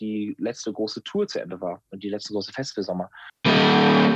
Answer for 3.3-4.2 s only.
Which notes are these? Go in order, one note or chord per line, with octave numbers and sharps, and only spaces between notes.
G3 A#3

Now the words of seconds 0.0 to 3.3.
die letzte große Tour zu Ende war und die letzte große Festivalsommer,